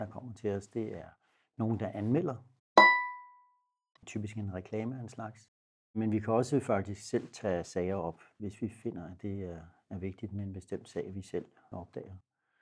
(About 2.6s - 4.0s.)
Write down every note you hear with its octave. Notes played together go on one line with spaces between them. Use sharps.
B5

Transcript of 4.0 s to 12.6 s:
typisk en reklame af en slags. Men vi kan også faktisk selv tage sager op, hvis vi finder, at det er, vigtigt med en bestemt sag, vi selv opdager.